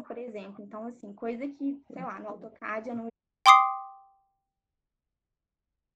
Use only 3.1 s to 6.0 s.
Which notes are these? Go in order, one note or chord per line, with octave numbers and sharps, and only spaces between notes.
G5 C6 D6 D#6 C7